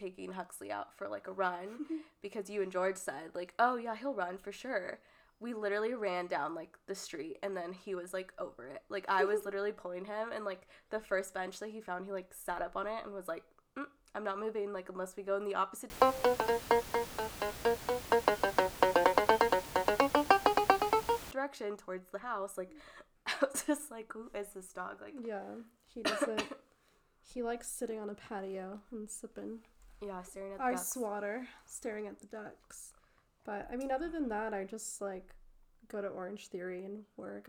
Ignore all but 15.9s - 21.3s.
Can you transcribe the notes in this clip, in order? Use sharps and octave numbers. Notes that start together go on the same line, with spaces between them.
C4
B3
A3
A#3
A#3
A#3
A3
G#3
A#3
B3
A#3
G#3
G3
F#3
F#3
F3
F#3
G#3
A3
A#3
F#3
F#3
G#3
C#4
D4
G4
G#4
G#4
G4
G#4
A4
A#4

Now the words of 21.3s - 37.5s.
direction towards the house." Like I was just like, "Who is this dog?" Like Yeah, he doesn't. he likes sitting on a patio and sipping Yeah, staring at the ice ducks. water, staring at the ducks. But I mean, other than that, I just like go to Orange Theory and work.